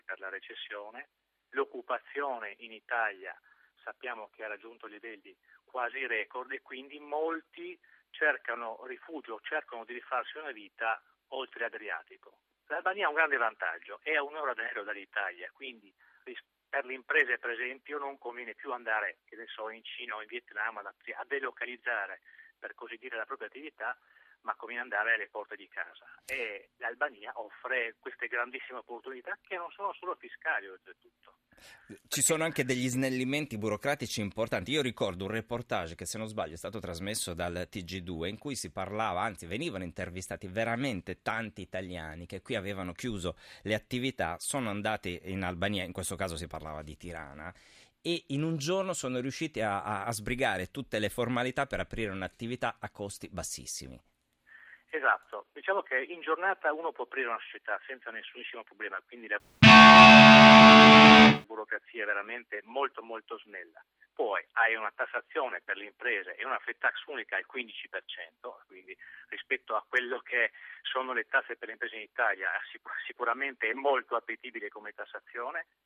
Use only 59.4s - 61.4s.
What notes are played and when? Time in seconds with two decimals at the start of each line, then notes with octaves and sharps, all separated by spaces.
59.63 A3 F#4